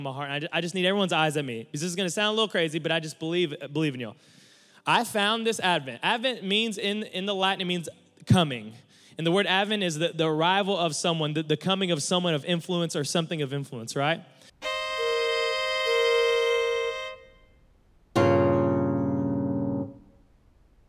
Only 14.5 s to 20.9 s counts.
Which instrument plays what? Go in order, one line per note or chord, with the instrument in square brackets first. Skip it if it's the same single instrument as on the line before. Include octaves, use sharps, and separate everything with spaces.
[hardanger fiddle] C5 D#5
[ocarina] A#4
A#4
[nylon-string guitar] G2 A#2 C#3 F4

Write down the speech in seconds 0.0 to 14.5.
in my heart. And I just need everyone's eyes at me because this is going to sound a little crazy, but I just believe, believe in y'all. I found this Advent. Advent means in, in the Latin, it means coming. And the word Advent is the, the arrival of someone, the, the coming of someone of influence or something of influence, right?